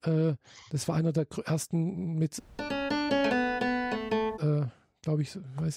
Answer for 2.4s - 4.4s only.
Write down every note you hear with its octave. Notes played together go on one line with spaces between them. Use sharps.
D4
C#4
D4
C#4
A3
B3
B3
A3
A3